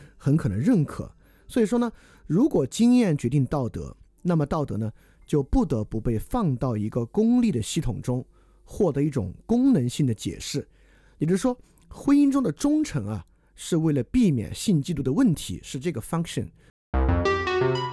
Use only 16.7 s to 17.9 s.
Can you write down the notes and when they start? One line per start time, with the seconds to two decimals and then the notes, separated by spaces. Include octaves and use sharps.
16.94 C2
17.08 F2
17.25 G4
17.47 F#4
17.61 C3
17.75 B5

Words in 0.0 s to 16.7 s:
很可能认可。所以说呢，如果经验决定道德，那么道德呢就不得不被放到一个功利的系统中，获得一种功能性的解释。也就是说，婚姻中的忠诚啊，是为了避免性嫉妒的问题，是这个 function，